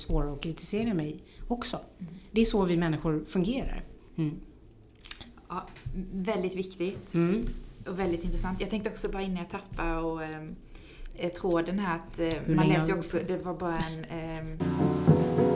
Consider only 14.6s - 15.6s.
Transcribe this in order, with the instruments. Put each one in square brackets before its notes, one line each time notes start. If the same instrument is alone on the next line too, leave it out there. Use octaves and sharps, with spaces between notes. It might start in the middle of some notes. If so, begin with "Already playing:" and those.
Already playing: [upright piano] F2 D3 F#3
F2 D3 F#3
E2 C#3 F#3 B3
C#3 F#3 B3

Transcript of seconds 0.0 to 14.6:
svårare att kritisera mig också. Mm. Det är så vi människor fungerar. Mm. Ja, väldigt viktigt. Mm. Och väldigt intressant. Jag tänkte också bara innan jag tappar och eh, tråden här att eh, man läser också, det var bara en eh,